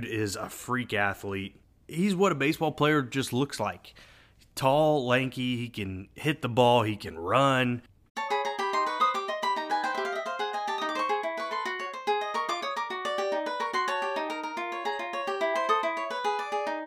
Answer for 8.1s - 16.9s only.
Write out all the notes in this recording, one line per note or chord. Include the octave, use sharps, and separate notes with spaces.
C#5 A5
G#4 B5
G#4 A#5
G4 B5
D#4 C6
B4 C#6
C5 D#6
G4 D6
D#5 C6
G4 B5
D#4 A#5
B4 G#5
C5 G5
E5
G4
F5
D#5 E5
C5 F5
G#4 F#5
D#5 G#5
G4 A5
D#6
D#4
D6
C5 C#6
G#4
E4
B4 C#6
A4 C6
F#4
C#5
C5
G#4
D#5
A#4 C#6
F4 D6
C#5 D#6
A#4 D6
F#4
D5
G4
D#4
B4
A#4 C#6
F#4 C6
C#5 A5
G4
D#4
A#4
A#4
F4
C#5
G#4 A#5
F4
C#5
G4
E4
C5
A4 D#6
E4
C#5
B4
G#4
D5
G#4
D#4